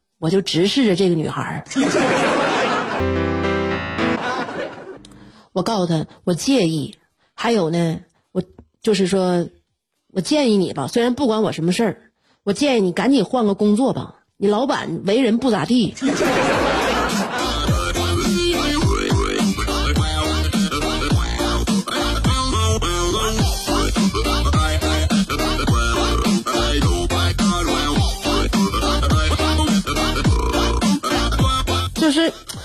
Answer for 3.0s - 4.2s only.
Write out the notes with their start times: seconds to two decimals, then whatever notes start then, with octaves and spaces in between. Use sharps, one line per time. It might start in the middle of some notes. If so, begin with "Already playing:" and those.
Already playing: F2 E3 G3 C4 G4 C5
3.16 E3
3.43 G3 C4 G4 C5
3.71 A1
3.98 A2 E3 B3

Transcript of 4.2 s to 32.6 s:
我告诉她，我介意。还有呢，我就是说，我建议你吧，虽然不管我什么事儿，我建议你赶紧换个工作吧。你老板为人不咋地。是